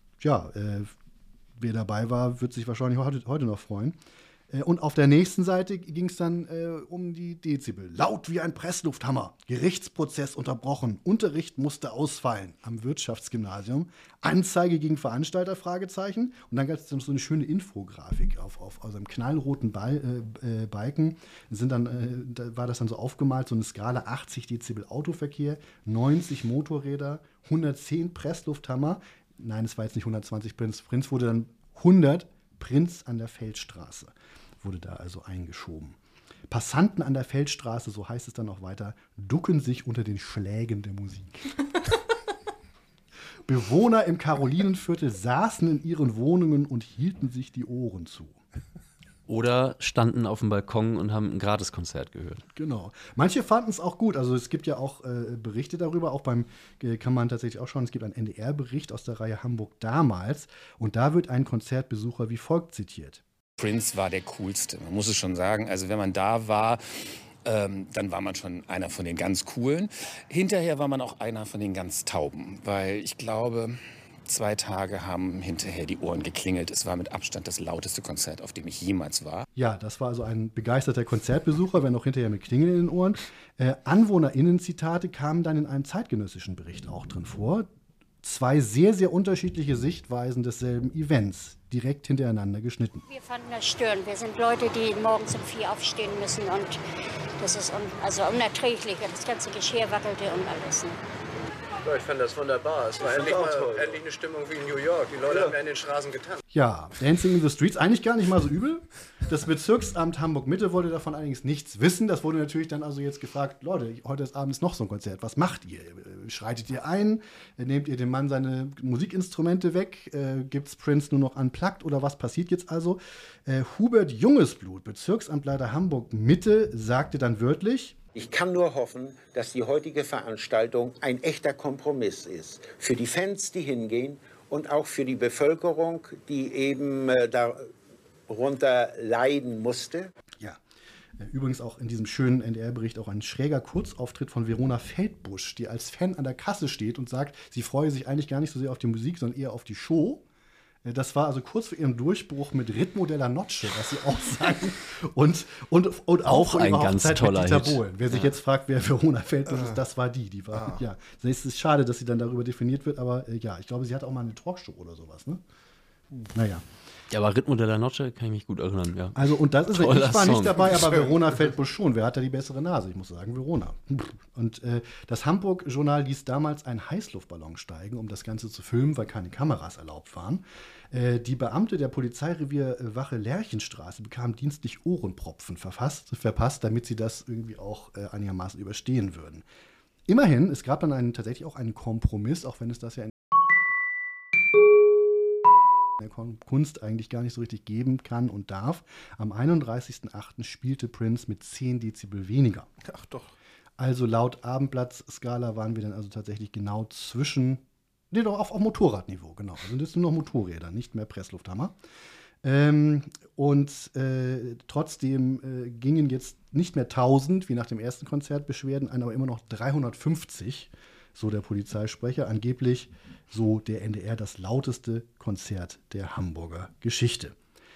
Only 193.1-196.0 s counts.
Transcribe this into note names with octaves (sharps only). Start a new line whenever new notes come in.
C#6
B6
D7
G#4
B5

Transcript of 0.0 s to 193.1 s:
ja, äh, wer dabei war, wird sich wahrscheinlich heute, heute noch freuen. Äh, Und auf der nächsten Seite ging es dann äh, um die Dezibel. Laut wie ein Presslufthammer. Gerichtsprozess unterbrochen. Unterricht musste ausfallen am Wirtschaftsgymnasium. Anzeige gegen Veranstalter? Fragezeichen. Und dann gab es so eine schöne Infografik auf, auf, auf einem knallroten Ball, äh, äh, Balken. Sind dann, äh, da war das dann so aufgemalt, so eine Skala 80 Dezibel Autoverkehr, 90 Motorräder, 110 Presslufthammer. Nein, es war jetzt nicht 120 Prinz. Prinz wurde dann 100 Prinz an der Feldstraße wurde da also eingeschoben. Passanten an der Feldstraße, so heißt es dann auch weiter, ducken sich unter den Schlägen der Musik. Bewohner im Karolinenviertel saßen in ihren Wohnungen und hielten sich die Ohren zu. Oder standen auf dem Balkon und haben ein Gratiskonzert gehört. Genau. Manche fanden es auch gut. Also es gibt ja auch äh, Berichte darüber. Auch beim äh, kann man tatsächlich auch schauen. Es gibt einen NDR-Bericht aus der Reihe Hamburg damals. Und da wird ein Konzertbesucher wie folgt zitiert. Prince war der coolste, man muss es schon sagen. Also wenn man da war, ähm, dann war man schon einer von den ganz coolen. Hinterher war man auch einer von den ganz tauben, weil ich glaube, zwei Tage haben hinterher die Ohren geklingelt. Es war mit Abstand das lauteste Konzert, auf dem ich jemals war. Ja, das war also ein begeisterter Konzertbesucher, wenn auch hinterher mit Klingeln in den Ohren. Äh, AnwohnerInnen-Zitate kamen dann in einem zeitgenössischen Bericht auch drin vor. Zwei sehr, sehr unterschiedliche Sichtweisen desselben Events, direkt hintereinander geschnitten. Wir fanden das störend. Wir sind Leute, die morgens um vier aufstehen müssen und das ist un also unerträglich. Das ganze Geschirr wackelte und alles. Ne? Ja, ich fand das wunderbar. Es war Ich endlich, mal, toll. endlich eine Stimmung wie in New York. Die Leute Ja. haben ja in den Straßen getanzt. Ja, Dancing in the Streets, eigentlich gar nicht mal so übel. Das Bezirksamt Hamburg-Mitte wollte davon allerdings nichts wissen. Das wurde natürlich dann also jetzt gefragt, Leute, heute ist abends noch so ein Konzert. Was macht ihr? Schreitet ihr ein? Nehmt ihr dem Mann seine Musikinstrumente weg? Äh, gibt's Prince nur noch unplugged oder was passiert jetzt also? Äh, Hubert Jungesblut, Bezirksamtleiter Hamburg-Mitte, sagte dann wörtlich, Ich kann nur hoffen, dass die heutige Veranstaltung ein echter Kompromiss ist. Für die Fans, die hingehen und auch für die Bevölkerung, die eben äh, darunter leiden musste. Ja. Übrigens auch in diesem schönen NDR-Bericht auch ein schräger Kurzauftritt von Verona Feldbusch, die als Fan an der Kasse steht und sagt, sie freue sich eigentlich gar nicht so sehr auf die Musik, sondern eher auf die Show. Äh, Das war also kurz vor ihrem Durchbruch mit Ritmo della Noche, was sie auch sagen. Und, und, und auch, Auch ein ganz Hochzeit toller mit Dieter Hit. Bohlen. Wer sich Ja. jetzt fragt, wer Verona Feldbusch Ah. ist, das war die. die war, ja. Es ist schade, dass sie dann darüber definiert wird, aber äh, ja, ich glaube, sie hat auch mal eine Talkshow oder sowas. Ne? Naja. Ja, aber Rhythmo della Noche kann ich mich gut erinnern, ja. Also, und das ist, Toller ich war Song. nicht dabei, aber Verona Feldbusch schon. Wer hat da die bessere Nase? Ich muss sagen, Verona. Und äh, das Hamburg-Journal ließ damals einen Heißluftballon steigen, um das Ganze zu filmen, weil keine Kameras erlaubt waren. Äh, die Beamte der Polizeirevierwache Lerchenstraße bekamen dienstlich Ohrenpropfen verfasst, verpasst, damit sie das irgendwie auch äh, einigermaßen überstehen würden. Immerhin, es gab dann einen, tatsächlich auch einen Kompromiss, auch wenn es das ja in